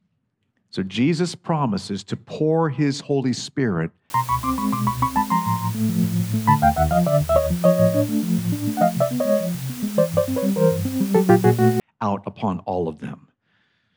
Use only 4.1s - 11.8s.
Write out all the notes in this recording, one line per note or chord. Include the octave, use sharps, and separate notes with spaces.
B2 A#5 C6
C#2 B5 C#6
C4 C6 D6
G#3 B5 C#6
B2 C6 D6
C#2 B5 C#6
C4 B5 C#6
G#3 A5 B5
F3 A#5 C6
A2
A2
A3
F3
A2
A2
A3
D3 A5 B5
D#2 F5 G5
D#2 E5 F#5
F3 D#5 F5
D3 D5 E5
D#2
E5
D#2 C#5 D#5
F3
F3 C#5 D#5
A2
D4
A3
F3
A2
D4
A3
F#5
F3 D#5 F5
C3 D5 E5
B3
G#3 C#5 D#5
F3
C3
B3
G#3
E3 C5 D5
G2 C5 D5
C4
B4 C#5
G3
E3 A#4 C5
G2
C4
G3
F#3 G4 A4
A#2 F4 G4
A#2 F#4 G#4
A3 F#4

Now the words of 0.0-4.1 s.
So Jesus promises to pour his Holy Spirit